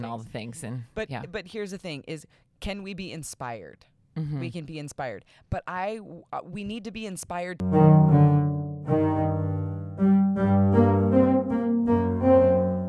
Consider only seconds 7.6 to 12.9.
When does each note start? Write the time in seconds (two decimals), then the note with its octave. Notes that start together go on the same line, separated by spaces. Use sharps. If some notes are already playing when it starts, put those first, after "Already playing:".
Already playing: F#2
7.73 D#3
8.11 D3
8.86 G2 D#3
9.99 G3
10.37 G2 G3
10.74 A#3
11.13 C4
11.50 A#3
11.88 F#2 A#3
12.25 C4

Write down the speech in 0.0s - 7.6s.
all the things. and But yeah. but here's the thing: is can we be inspired? We can be inspired, but I uh, we need to be inspired